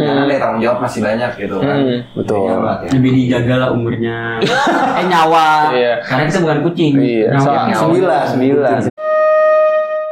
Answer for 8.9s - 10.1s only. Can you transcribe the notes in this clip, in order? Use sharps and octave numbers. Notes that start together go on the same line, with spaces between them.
D#5